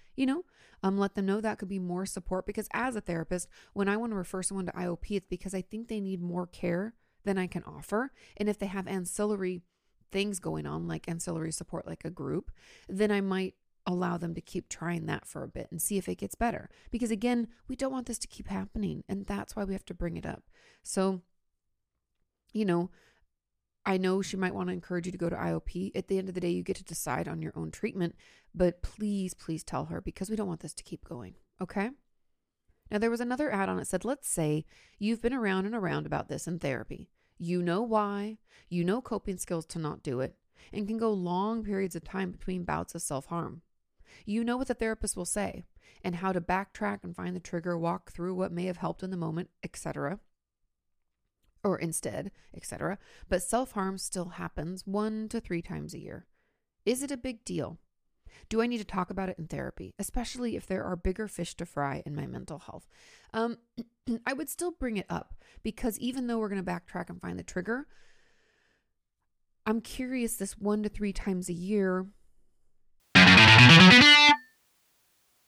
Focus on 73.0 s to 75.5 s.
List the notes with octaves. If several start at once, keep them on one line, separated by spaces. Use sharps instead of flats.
F#2
F#2
A2
A2
B2
E3
F#3
B3
D4